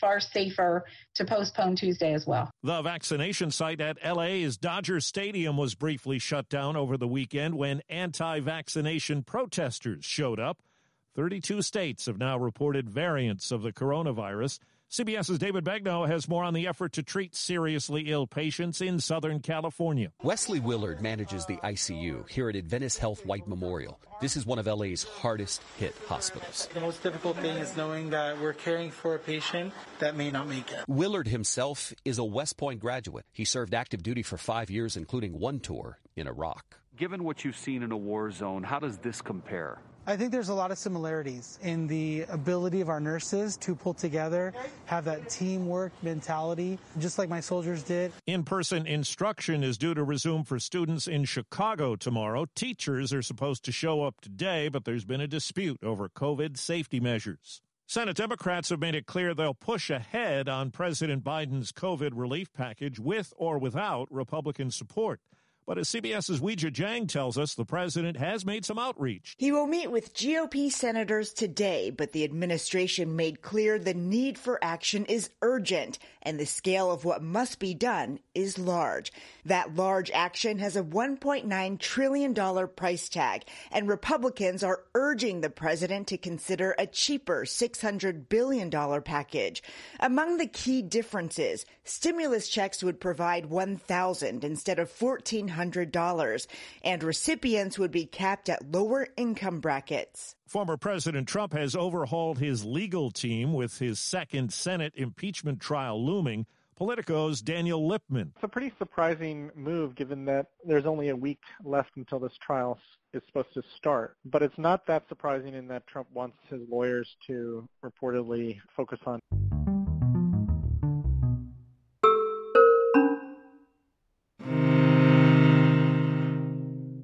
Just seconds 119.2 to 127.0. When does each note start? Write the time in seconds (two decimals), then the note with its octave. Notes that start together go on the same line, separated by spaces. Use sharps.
119.32 G1
119.52 D2
119.67 G3
119.87 D#2
120.02 B2
120.15 F3
120.33 G#2
120.48 D#2
120.63 D1
120.83 D3
121.04 C2
121.23 B2
122.03 G4 A4 E6
122.55 A#4 C5
122.94 C#4 D4 B5
124.44 C3 D#3